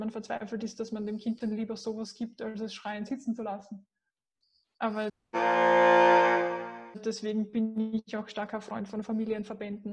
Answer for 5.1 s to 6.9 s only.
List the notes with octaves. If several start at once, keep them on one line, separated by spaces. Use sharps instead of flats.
A#2 F3